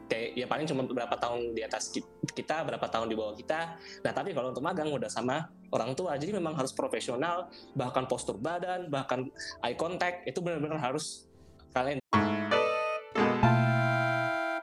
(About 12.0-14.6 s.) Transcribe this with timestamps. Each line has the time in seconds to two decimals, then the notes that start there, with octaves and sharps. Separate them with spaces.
12.13 G#2 A3 E4 C#6
12.51 A4 B4 D5 D#5
13.15 B2 G#3 A#3 A4
13.43 B2 A3 A#3 E4 F4 F5 G5 A5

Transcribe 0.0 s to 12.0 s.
kayak ya paling cuma beberapa tahun di atas kita berapa tahun di bawah kita. Nah tapi kalau untuk magang udah sama orang tua. Jadi memang harus profesional bahkan postur badan bahkan eye contact itu benar-benar harus kalian